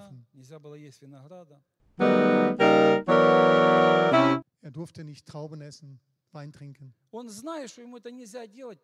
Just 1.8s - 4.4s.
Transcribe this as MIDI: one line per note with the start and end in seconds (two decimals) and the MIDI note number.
2.00 2.50 51
2.00 2.50 54
2.00 2.50 55
2.00 2.50 57
2.00 2.50 59
2.00 2.50 63
2.60 2.95 49
2.60 2.95 55
2.60 2.95 58
2.60 2.95 63
2.60 2.95 70
3.09 4.07 52
3.09 4.07 54
3.09 4.07 59
3.09 4.07 70
3.09 4.07 73
3.09 4.07 74
4.12 4.32 48
4.12 4.32 61
4.12 4.32 64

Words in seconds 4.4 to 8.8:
er durfte nicht Trauben essen, Wein trinken. Он, зная, что ему это нельзя делать,